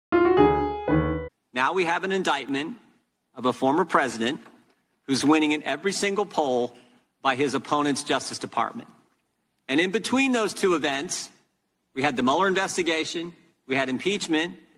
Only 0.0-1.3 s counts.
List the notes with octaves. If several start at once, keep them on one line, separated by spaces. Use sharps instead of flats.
F4
F#4
D2 D3 G#4
D#2 D3 B4